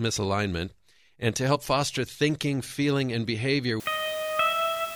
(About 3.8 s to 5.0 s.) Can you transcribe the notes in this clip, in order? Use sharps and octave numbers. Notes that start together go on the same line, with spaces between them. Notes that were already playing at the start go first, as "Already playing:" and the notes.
D#5
E5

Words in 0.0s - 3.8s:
misalignment and to help foster thinking, feeling, and behavior